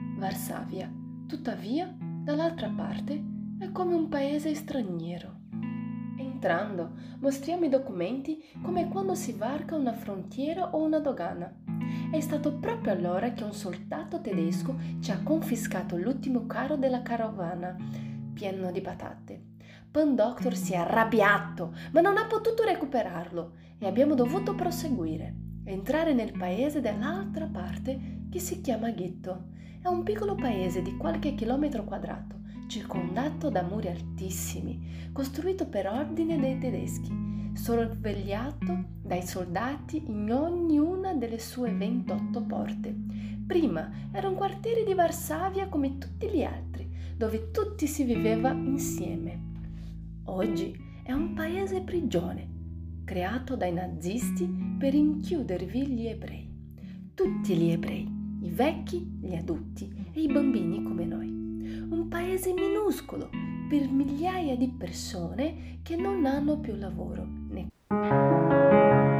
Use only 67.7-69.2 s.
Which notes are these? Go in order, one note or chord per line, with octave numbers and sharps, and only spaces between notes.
G#3
C#3
E3
C#4
G#3
C#3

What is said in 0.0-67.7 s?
Varsavia. Tuttavia, dall'altra parte è come un paese straniero. Entrando, mostriamo i documenti come quando si varca una frontiera o una dogana. È stato proprio allora che un soldato tedesco ci ha confiscato l'ultimo carro della carovana, pieno di patate. Pan Doctor si è arrabbiato, ma non ha potuto recuperarlo e abbiamo dovuto proseguire, entrare nel paese dall'altra parte che si chiama Ghetto. È un piccolo paese di qualche chilometro quadrato, circondato da muri altissimi, costruito per ordine dei tedeschi, sorvegliato dai soldati in ognuna delle sue 28 porte. Prima era un quartiere di Varsavia come tutti gli altri, dove tutti si viveva insieme. Oggi è un paese prigione, creato dai nazisti per inchiudervi gli ebrei. Tutti gli ebrei, i vecchi, gli adulti e i bambini come noi un paese minuscolo per migliaia di persone che non hanno più lavoro, né